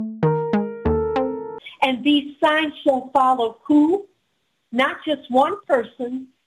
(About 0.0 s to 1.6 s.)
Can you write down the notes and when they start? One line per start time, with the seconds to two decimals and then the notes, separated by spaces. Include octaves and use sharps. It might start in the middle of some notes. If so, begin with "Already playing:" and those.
Already playing: A3
0.23 D#3 A#4
0.53 G#3
0.85 D#2 A4
1.16 C4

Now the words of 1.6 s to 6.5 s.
And these signs shall follow who? Not just one person,